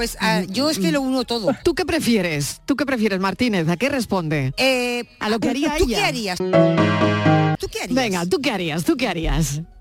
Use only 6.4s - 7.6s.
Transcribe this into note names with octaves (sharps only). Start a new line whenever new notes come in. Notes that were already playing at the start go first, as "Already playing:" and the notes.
Already playing: F#3
E3 C#5 E5
G#2
G#2
D#3